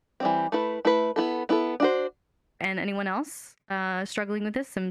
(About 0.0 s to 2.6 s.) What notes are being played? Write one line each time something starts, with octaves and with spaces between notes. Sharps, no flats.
E3 G3 C4
A3 E4 B4
A3 E4 B4
B3 E4 A4
B3 E4 A4
D4 F#4 C5